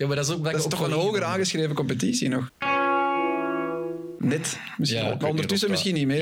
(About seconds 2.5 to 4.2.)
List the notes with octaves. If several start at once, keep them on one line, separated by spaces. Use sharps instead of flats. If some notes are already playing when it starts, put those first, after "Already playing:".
C#4 F4 B4
E3